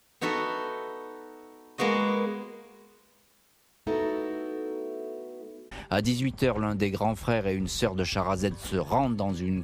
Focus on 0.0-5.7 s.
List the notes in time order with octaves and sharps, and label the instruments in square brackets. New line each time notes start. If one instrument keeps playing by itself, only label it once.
[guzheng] B3 D#4 F#4 A4 E5
G#3 A#3 B3 F#4 D#5
[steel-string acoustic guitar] A3 B3 D#4 E4 F#4 A4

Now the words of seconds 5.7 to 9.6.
À 18h, l'un des grands frères et une sœur de Charazette se rendent dans une